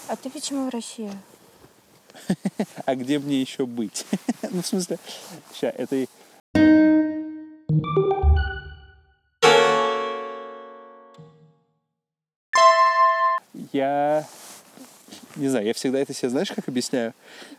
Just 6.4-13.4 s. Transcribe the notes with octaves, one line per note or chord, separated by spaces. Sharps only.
D#4
D#3
D6
G4
G5
D2
F#6
A#3 C#4 F#4 A4 A#4
E5 C6 A6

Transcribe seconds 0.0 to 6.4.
А ты почему в России? А где мне еще быть? ну, в смысле, ща, это